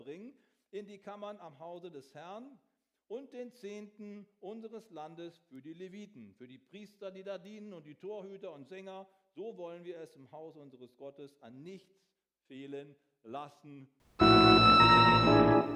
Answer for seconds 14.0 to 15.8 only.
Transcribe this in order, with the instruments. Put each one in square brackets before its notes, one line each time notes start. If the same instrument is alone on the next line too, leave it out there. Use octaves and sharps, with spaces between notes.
[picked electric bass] A#1 A2 [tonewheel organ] E4 F#4 [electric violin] E6
[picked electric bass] A1 A#2 [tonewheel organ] A#5
[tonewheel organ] D4 E4 G#4